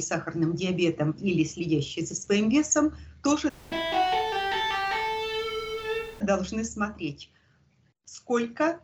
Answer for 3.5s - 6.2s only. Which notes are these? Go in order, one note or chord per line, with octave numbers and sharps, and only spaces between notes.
E4
F#4
A4
G4
A4
G4
A4